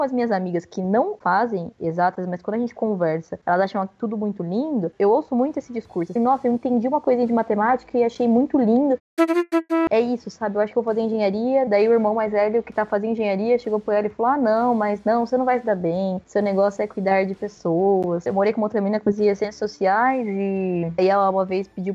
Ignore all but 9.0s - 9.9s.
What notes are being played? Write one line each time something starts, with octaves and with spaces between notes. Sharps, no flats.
E4
E4
F4
E4
E4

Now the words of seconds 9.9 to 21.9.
É isso, sabe? Eu acho que eu vou fazer engenharia. Daí o irmão mais velho que tá fazendo engenharia chegou por ela e falou: Ah, não, mas não, você não vai se dar bem. Seu negócio é cuidar de pessoas. Eu morei com outra menina que fazia ciências sociais e aí ela uma vez pediu